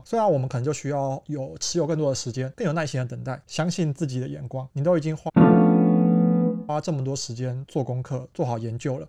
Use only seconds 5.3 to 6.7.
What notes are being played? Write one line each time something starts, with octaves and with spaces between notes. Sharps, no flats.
F3 A3 B3 C#4 D4 F4